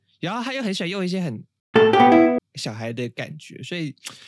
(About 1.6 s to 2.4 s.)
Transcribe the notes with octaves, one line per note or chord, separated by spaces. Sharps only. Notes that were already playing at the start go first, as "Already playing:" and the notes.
A2 A4
G4
B3
E4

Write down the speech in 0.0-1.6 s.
然后他又很喜欢用一些很